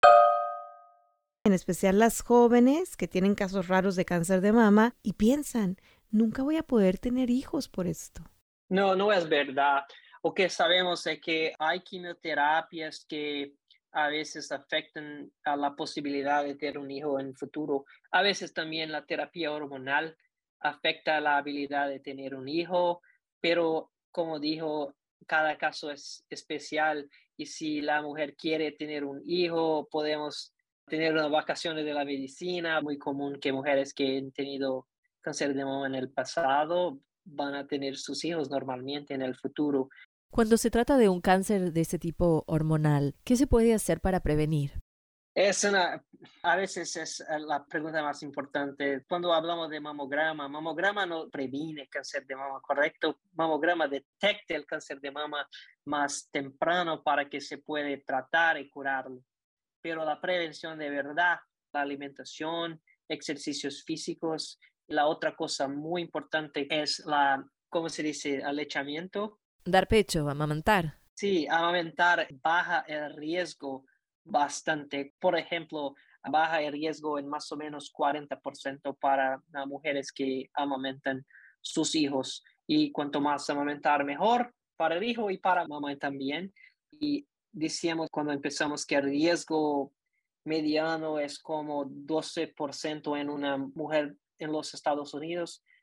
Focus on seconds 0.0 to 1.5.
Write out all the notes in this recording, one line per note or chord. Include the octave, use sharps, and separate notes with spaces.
D5 F5 F#5 D#6 G6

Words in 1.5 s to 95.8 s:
en especial las jóvenes que tienen casos raros de cáncer de mama y piensan, nunca voy a poder tener hijos por esto. No, no es verdad. Lo que sabemos es que hay quimioterapias que a veces afectan a la posibilidad de tener un hijo en el futuro. A veces también la terapia hormonal afecta la habilidad de tener un hijo, pero como dijo, cada caso es especial y si la mujer quiere tener un hijo, podemos tener unas vacaciones de la medicina. Muy común que mujeres que han tenido cáncer de mama en el pasado van a tener sus hijos normalmente en el futuro. Cuando se trata de un cáncer de ese tipo hormonal, ¿qué se puede hacer para prevenir? Es una, a veces es eh, la pregunta más importante. Cuando hablamos de mamograma, mamograma no previene cáncer de mama, correcto. Mamograma detecta el cáncer de mama más temprano para que se puede tratar y curarlo. Pero la prevención de verdad, la alimentación, ejercicios físicos, la otra cosa muy importante es la, ¿cómo se dice? Alechamiento Dar pecho, amamantar. Sí, amamentar baja el riesgo bastante. Por ejemplo, baja el riesgo en más o menos 40% para mujeres que amamentan sus hijos. Y cuanto más amamentar, mejor para el hijo y para mamá también. Y decíamos cuando empezamos que el riesgo mediano es como 12% en una mujer en los Estados Unidos.